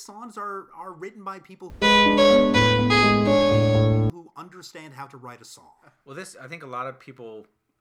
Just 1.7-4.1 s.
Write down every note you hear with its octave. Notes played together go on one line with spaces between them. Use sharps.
G#3 B4
D4
C#5
B3
A2 B4
B3
G#4
G#3
D4 C#5
A2
A2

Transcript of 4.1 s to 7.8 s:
who understand how to write a song. Well, this, I think a lot of people